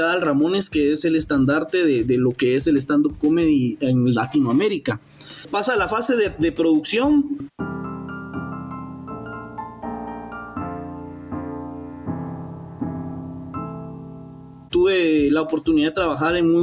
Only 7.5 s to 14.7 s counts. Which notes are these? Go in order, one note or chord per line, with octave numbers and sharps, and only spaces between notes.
F2 C3 E3 G3 D6 F6
C6 E6
D6 F6
F2 C3 E3 G3 D6 F6
C6 E6
C6 E6
A#1 A#2 A3 C6 E6
F6
C6 E6
A5 C6
A#1 A#2 A3 G5 A#5
G5 A#5
D6 F6
F2 D3 F3 C6 E6
F2 D3 F3
G1 F2 C3 E3
G1 F2 C3 E3
C2 C3 E3 A3 C6 E6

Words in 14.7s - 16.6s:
tuve la oportunidad de trabajar en muy